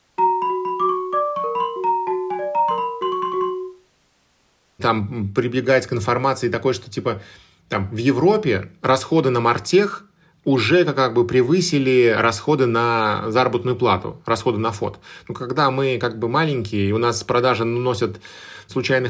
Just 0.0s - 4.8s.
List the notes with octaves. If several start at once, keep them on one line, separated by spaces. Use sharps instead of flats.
F#4 A#5
B5
F#4
B5
F#4 D6
C#6
D5 D6
C#6
A#4
B5
C6
F#4
A#5
F#4 A5
G#5
D5
A#5
A#4 C6
B5
F#4 C6
C#6
C6
F#4 C#6
C6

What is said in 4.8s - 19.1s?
там прибегать к информации такой, что типа там в Европе расходы на мартех уже как бы превысили расходы на заработную плату, расходы на фот. Но когда мы как бы маленькие, и у нас продажи носят случайный